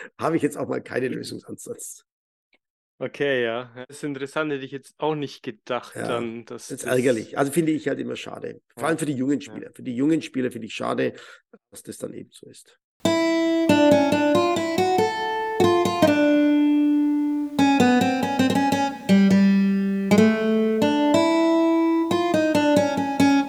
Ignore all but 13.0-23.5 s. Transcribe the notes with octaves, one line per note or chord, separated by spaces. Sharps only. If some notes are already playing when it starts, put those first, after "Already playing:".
E4
D4
C#4
D4
F4
E4
F#4
A4
F#4
F4
F4
D#4
D4
C#4
B3
C4
C#4
C4
C4
C#4
C#4
G3
G3
G#3
A3
D4
E4
F4
D#4
D4
C#4
C#4
C#4